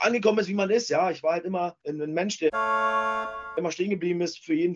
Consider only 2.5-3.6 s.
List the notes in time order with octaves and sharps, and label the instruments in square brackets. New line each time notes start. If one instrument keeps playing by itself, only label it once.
[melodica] A3 C#5 F5